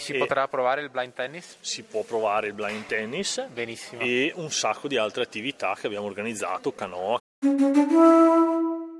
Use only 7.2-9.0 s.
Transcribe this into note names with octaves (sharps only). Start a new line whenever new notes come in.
C#4
C#4
D4
E4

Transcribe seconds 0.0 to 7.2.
si e potrà provare il blind tennis? Si può provare il blind tennis. Benissimo. E un sacco di altre attività che abbiamo organizzato, canoa,